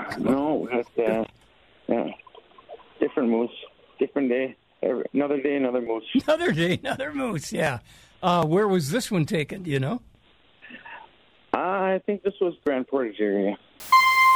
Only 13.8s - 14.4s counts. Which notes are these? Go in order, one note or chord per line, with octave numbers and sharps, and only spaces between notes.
C6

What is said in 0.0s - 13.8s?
no, we got uh, yeah, different moose, different day. Every, another day, another moose. Another day, another moose. Yeah. Uh, where was this one taken? Do you know? Uh, I think this was Grand Portage area.